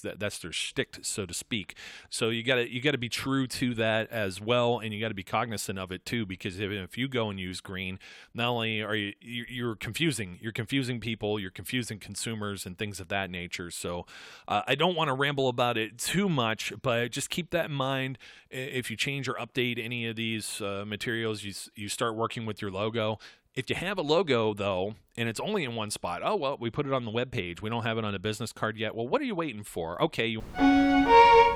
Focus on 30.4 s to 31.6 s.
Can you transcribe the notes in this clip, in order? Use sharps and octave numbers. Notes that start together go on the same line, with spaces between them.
C#4 F#5
A#4 C#5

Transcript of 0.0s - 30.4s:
that, that's their shtick, so to speak. So you got to you got to be true to that as well, and you got to be cognizant of it too, because if, if you go and use green, not only are you you're confusing, you're confusing people, you're confusing consumers and things of that nature. So uh, I don't want to ramble about about it too much, but just keep that in mind. If you change or update any of these uh, materials, you you start working with your logo. If you have a logo though, and it's only in one spot, oh well, we put it on the web page. We don't have it on a business card yet. Well, what are you waiting for? Okay, you